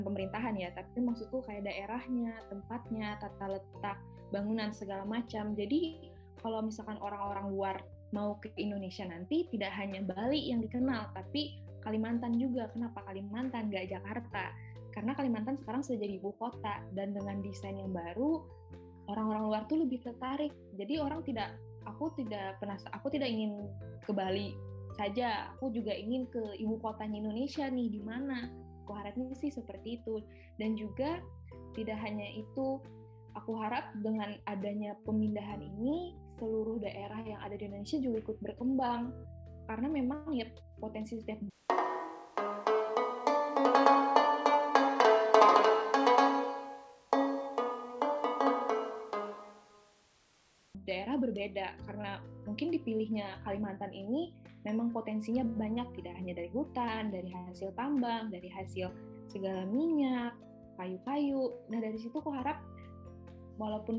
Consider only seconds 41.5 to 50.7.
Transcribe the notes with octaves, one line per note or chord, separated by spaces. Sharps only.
F#3
E3
G#3
A3
B3
D4
C#4
B3
C#4
C#4
D4
D4
C#4
B3
A3
A3
G#3
F#3
G#3
A3
C#4
B3
C#4
C#4
B3
D4
B3
C#4
B3
A3
G#3